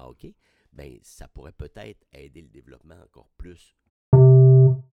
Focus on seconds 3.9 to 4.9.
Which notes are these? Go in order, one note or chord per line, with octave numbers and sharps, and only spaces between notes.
C3